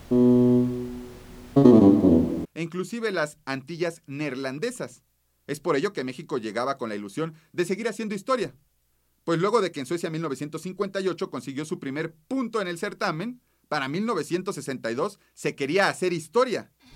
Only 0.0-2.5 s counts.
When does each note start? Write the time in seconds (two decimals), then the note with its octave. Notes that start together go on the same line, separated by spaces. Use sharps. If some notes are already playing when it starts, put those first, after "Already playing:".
0.11 B2
1.56 C#3
1.64 B2
1.73 A2
1.81 G2
2.02 F#2
2.09 E2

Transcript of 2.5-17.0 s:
e inclusive las Antillas neerlandesas. Es por ello que México llegaba con la ilusión de seguir haciendo historia. Pues luego de que en Suecia 1958 consiguió su primer punto en el certamen, para 1962 se quería hacer historia.